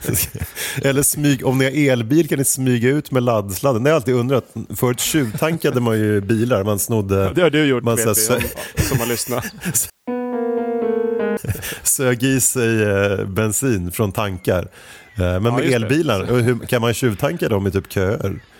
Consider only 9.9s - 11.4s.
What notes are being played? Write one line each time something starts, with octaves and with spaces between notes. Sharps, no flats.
B3
A#3
A#3
A3
G#3